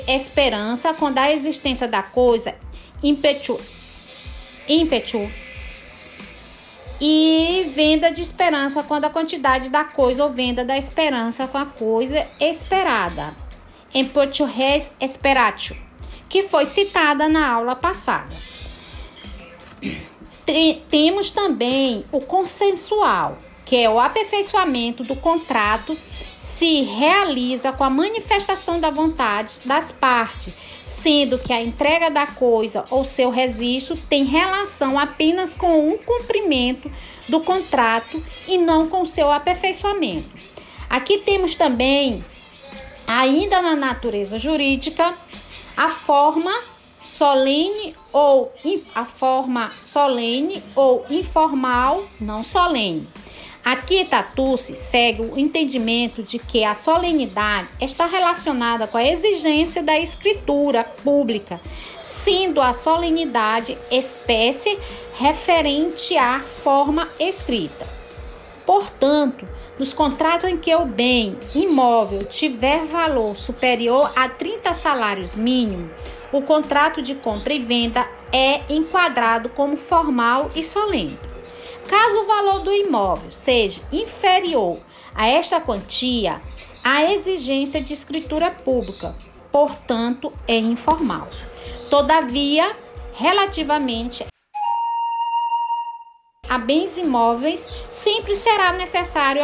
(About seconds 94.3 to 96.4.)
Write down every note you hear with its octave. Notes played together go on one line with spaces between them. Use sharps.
G#5
A#5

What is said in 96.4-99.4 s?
a bens imóveis, sempre será necessário